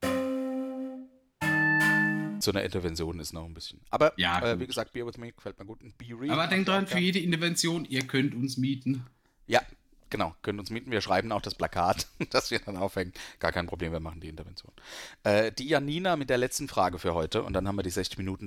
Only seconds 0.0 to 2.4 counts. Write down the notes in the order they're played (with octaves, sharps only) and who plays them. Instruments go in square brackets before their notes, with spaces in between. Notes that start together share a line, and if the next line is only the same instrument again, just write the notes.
[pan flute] C4 [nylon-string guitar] C5 D#5
[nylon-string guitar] D#3 [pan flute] G3 [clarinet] A5
[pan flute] G#3